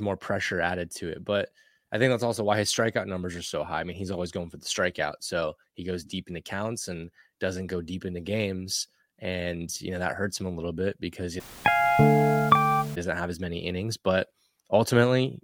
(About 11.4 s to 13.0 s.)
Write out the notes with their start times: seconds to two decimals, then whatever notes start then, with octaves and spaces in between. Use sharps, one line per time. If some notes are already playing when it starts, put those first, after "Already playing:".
11.66 F5 G#5
11.99 D3 A3
12.52 G5 D6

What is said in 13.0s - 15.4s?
doesn't have as many innings. But ultimately,